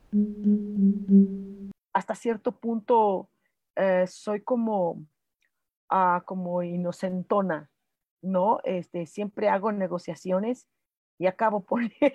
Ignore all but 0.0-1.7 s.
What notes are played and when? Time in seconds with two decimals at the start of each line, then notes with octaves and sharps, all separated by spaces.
0.14 G#3
0.45 G#3
0.77 G3
1.09 G3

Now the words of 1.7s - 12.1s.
hasta cierto punto, eh, soy como, ah, como inocentona, ¿no? Este, siempre hago negociaciones y acabo